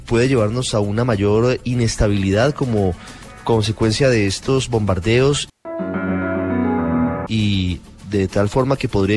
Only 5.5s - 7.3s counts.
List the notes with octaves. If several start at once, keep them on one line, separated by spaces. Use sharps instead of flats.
E4
F#2
F#2
F#3
E4
F#2
B3
G#4
E2
B2
B3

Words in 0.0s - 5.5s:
puede llevarnos a una mayor inestabilidad como consecuencia de estos bombardeos